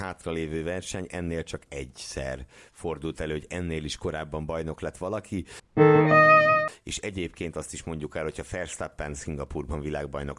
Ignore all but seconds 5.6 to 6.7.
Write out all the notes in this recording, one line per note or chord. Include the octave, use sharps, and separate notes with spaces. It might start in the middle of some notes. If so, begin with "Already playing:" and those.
D#3 A4
D#5